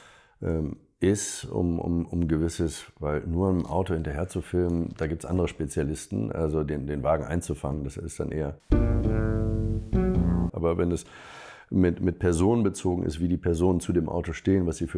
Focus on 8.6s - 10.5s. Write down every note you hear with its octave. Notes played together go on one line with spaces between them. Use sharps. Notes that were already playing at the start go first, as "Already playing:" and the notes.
G1 D2 A#2 D4
F#1 A2
A#1 F#3
A#1 F2